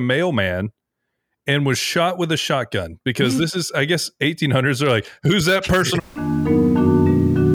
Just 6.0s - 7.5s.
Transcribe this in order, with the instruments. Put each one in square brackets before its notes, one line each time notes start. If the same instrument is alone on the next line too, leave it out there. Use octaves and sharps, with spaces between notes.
[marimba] F2 D#3 A#3 D4
G#2 F#3 B3 D#4 A#4
F#2 D#3 A#3 D4 F#4
B2 G#3 D4
D#3 F#3 D4 F#4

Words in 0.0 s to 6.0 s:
mailman and was shot with a shotgun because this is, I guess, 1800s. They're like, who's that person